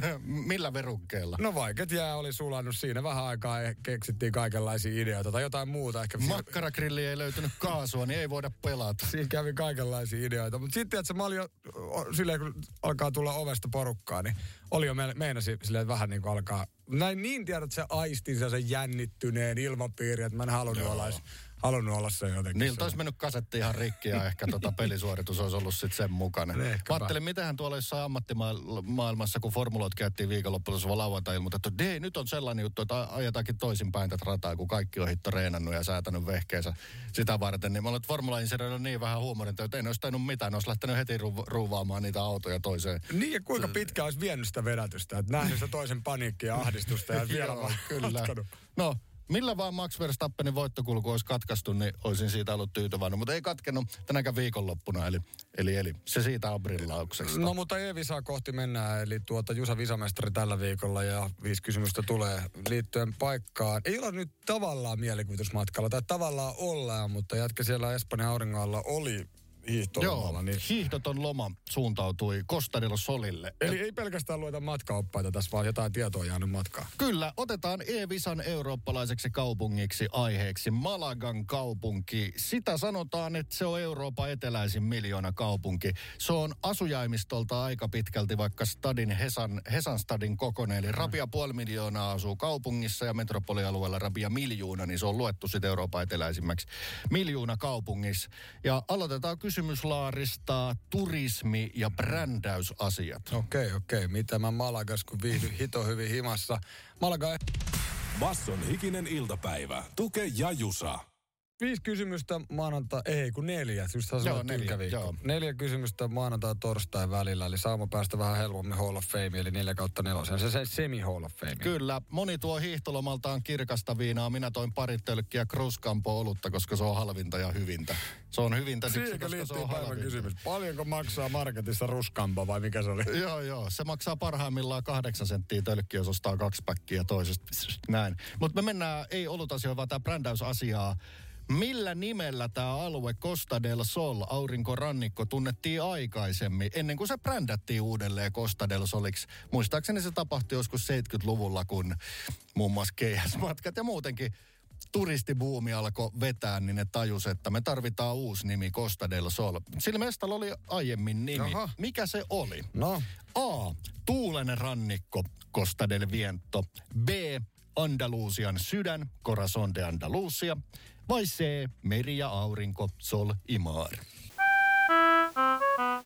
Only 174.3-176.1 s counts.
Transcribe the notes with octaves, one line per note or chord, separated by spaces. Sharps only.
G5
E4
C4
C#5
B3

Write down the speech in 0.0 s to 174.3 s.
Millä verukkeella? No vaiket jää oli sulannut siinä vähän aikaa ja keksittiin kaikenlaisia ideoita tai jotain muuta. Ehkä Makkaragrilli ei löytynyt kaasua, niin ei voida pelata. siinä kävi kaikenlaisia ideoita. Mutta sitten, että mä olin jo, o- silleen kun alkaa tulla ovesta porukkaa, niin oli jo me, meinasi silleen, että vähän niin kuin alkaa, näin niin tiedät, että se aistin se, se jännittyneen ilmapiiri, että mä en halunnut olla, halunnut olla se jotenkin. Niiltä olisi mennyt kasetti ihan rikki ja ehkä tota pelisuoritus olisi ollut sitten sen mukana. Mä ajattelin, mitähän tuolla jossain ammattimaailmassa, kun formuloit käytiin viikonloppuisessa lauantai ilmoitettu, että "Dei, nyt on sellainen juttu, että ajetaankin toisinpäin tätä rataa, kun kaikki on hitto reenannut ja säätänyt vehkeensä sitä varten. Niin mä olen, formula on niin vähän huumorinta, että ei ne olisi tainnut mitään. Olisi lähtenyt heti ru- ruuvaamaan niitä autoja toiseen. Niin ja kuinka pitkä olisi vienyt sitä vedätystä, että nähnyt sitä toisen paniikkia ja ahdistusta ja vielä Joo, vaan kyllä. No, millä vaan Max Verstappenin voittokulku olisi katkaistu, niin olisin siitä ollut tyytyväinen. Mutta ei katkennut tänäkään viikonloppuna, eli, eli, eli se siitä on brillauksesta. No mutta E-visaa kohti mennään, eli tuota Jusa Visamestari tällä viikolla ja viisi kysymystä tulee liittyen paikkaan. Ei olla nyt tavallaan mielikuvitusmatkalla, tai tavallaan ollaan, mutta jätkä siellä Espanjan auringolla oli hiihtolomalla. Joo, Niin, hiihdoton loma suuntautui Kostadilla Solille. eli ei pelkästään lueta matkaoppaita tässä, vaan jotain tietoa jäänyt matkaan. Kyllä, otetaan E-Visan eurooppalaiseksi kaupungiksi aiheeksi Malagan kaupunki. Sitä sanotaan, että se on Euroopan eteläisin miljoona kaupunki. Se on asujaimistolta aika pitkälti vaikka stadin Hesan, Hesan stadin kokoinen. Eli rapia puoli miljoonaa asuu kaupungissa ja metropolialueella rapia miljoona, niin se on luettu sitten Euroopan eteläisimmäksi miljoona kaupungissa. Ja aloitetaan kysymyslaarista turismi- ja brändäysasiat. Okei, okei. Mitä mä Malagas, kun viihdyn hito hyvin himassa. Malaga Basson hikinen iltapäivä. Tuke ja Jusa. Viisi kysymystä maanantai, ei kun neljä, just Joo, neljä, joo. neljä kysymystä maanantai torstai välillä, eli saama päästä vähän helpommin Hall of Fame, eli neljä kautta nelosen. Se, se semi Hall of Fame. Kyllä, moni tuo hiihtolomaltaan kirkasta viinaa. Minä toin pari tölkkiä Kruskampo olutta, koska se on halvinta ja hyvintä. Se on hyvintä siksi, Siihen koska se on halvinta. kysymys. Paljonko maksaa marketissa ruskampa vai mikä se oli? Joo, joo. Se maksaa parhaimmillaan kahdeksan senttiä tölkki, jos ostaa kaksi päkkiä toisesta. Näin. Mutta me mennään, ei olutasioihin, vaan tämä brändäysasiaa. Millä nimellä tämä alue Costa del Sol, aurinkorannikko, tunnettiin aikaisemmin, ennen kuin se brändättiin uudelleen Costa del Soliksi? Muistaakseni se tapahtui joskus 70-luvulla, kun muun muassa keihäsmatkat ja muutenkin turistibuumi alkoi vetää, niin ne tajus, että me tarvitaan uusi nimi Costa del Sol. Sillä mestalla oli aiemmin nimi. Jaha. Mikä se oli? No, A. Tuulenen rannikko, Costa del Viento. B. Andalusian sydän, Corazon de Andalusia. Vai C. Meri ja aurinko, Sol Imar.